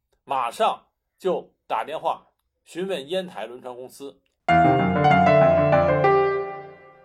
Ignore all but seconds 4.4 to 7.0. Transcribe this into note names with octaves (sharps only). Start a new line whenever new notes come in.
E2 F5
C3 D#3
F#2
D3
F#5
F#2 F5
D3 E5
F2
D3
F2 D5
D3 C5
G4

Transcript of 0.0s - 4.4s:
马上就打电话询问烟台轮船公司，